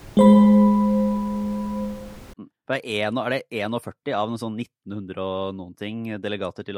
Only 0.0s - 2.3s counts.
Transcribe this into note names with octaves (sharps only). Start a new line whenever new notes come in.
G#3 C5 B5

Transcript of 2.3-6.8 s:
For er, en, er det 41 av noen sånn 1900 og noen ting delegater til